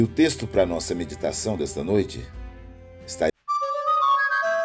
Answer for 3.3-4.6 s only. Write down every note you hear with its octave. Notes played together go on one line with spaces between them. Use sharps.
D6
C#5
D5
D#6
C#6
G#6
G6
E5